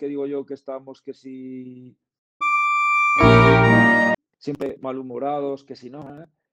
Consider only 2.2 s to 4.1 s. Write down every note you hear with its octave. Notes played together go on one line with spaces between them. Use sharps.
D6
A#1 C#4 E4 G4 A#4 C#6
A#2 G3 D#4 A#5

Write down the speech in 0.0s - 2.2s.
que digo yo, que estábamos que si